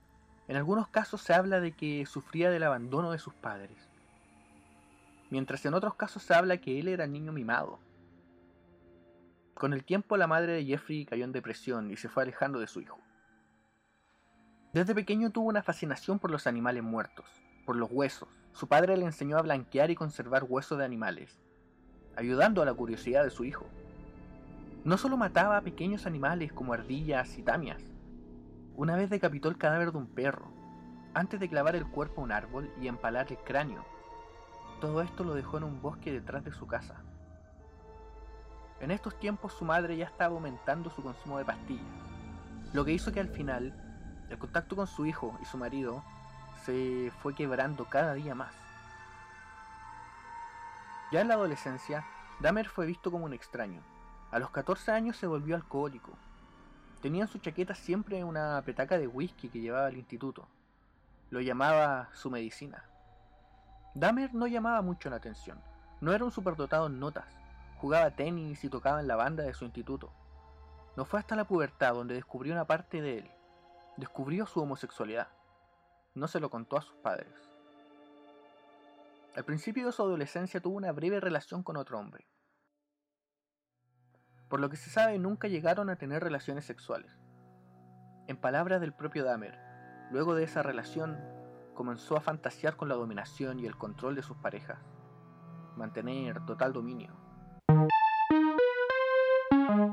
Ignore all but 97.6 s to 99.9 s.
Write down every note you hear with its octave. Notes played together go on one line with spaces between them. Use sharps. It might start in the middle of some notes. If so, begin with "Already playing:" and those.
D#3
A5
D#4
B4
C5
C#4
G#3